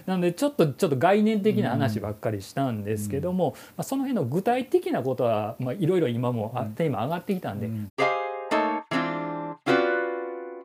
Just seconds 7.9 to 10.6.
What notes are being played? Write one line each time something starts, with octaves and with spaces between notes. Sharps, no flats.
G4 G#4 C5 D#5 F5 G#5
A3 A#3 D#4 A4 C#5
E3 G#3 C4 D4 F4
C4 C#4 F4 F#4 B4 D5